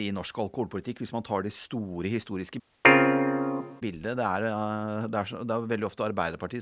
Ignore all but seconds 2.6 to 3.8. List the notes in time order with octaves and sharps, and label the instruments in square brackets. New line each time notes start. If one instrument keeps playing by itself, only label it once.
[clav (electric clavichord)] C#3 C4 F4 A#4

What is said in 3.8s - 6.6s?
bildet. Det er, eh, det er, er veldig ofte Arbeiderpartiet